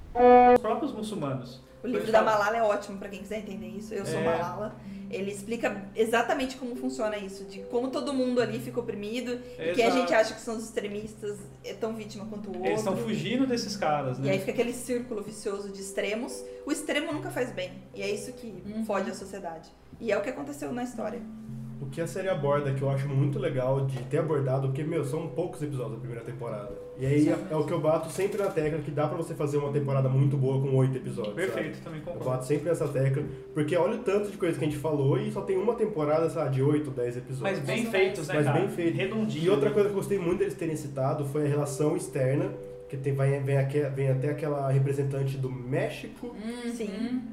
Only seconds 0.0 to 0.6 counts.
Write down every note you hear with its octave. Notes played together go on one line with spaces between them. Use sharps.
B3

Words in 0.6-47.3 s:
próprios muçulmanos. O livro da Malala é ótimo pra quem quiser entender isso. Eu sou É. Malala. Ele explica exatamente como funciona isso, de como todo mundo ali fica oprimido e quem a Exato. gente acha que são os extremistas é tão vítima quanto o outro. Eles estão fugindo desses caras, E aí né? fica aquele círculo vicioso de extremos. O extremo nunca faz bem. E é isso que Uhum. fode a sociedade. E é o que aconteceu na história. O que a série aborda, que eu acho muito legal de ter abordado, porque, meu, são poucos episódios da primeira temporada. E aí é, é o que eu bato sempre na tecla, que dá pra você fazer uma temporada muito boa com oito episódios. Perfeito, sabe? também Eu concordo. bato sempre nessa tecla, porque olha o tanto de coisa que a gente falou e só tem uma temporada, sei lá, de 8, 10 episódios. Mas bem feitos, né, Mas cara? bem feito. Redondinho. E outra coisa que eu gostei muito deles terem citado foi a relação externa, que tem, vai, vem, vem até aquela representante do México. Uhum. Sim.